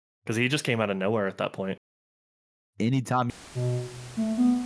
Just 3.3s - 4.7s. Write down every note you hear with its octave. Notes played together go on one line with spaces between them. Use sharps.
B2
A3
B3